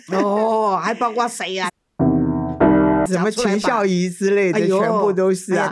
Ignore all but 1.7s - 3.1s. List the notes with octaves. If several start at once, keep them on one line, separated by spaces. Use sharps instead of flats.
E2 C3 D#3
C2 C3 D#3 G3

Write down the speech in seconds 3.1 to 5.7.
什么秦孝仪之类的，全部都是啊。